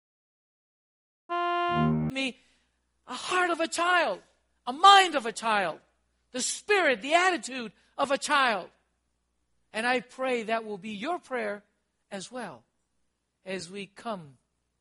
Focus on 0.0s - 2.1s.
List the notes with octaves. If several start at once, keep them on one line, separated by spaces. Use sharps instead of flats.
F4
D#2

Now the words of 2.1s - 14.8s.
me a heart of a child, a mind of a child, the spirit, the attitude of a child. And I pray that will be your prayer as well as we come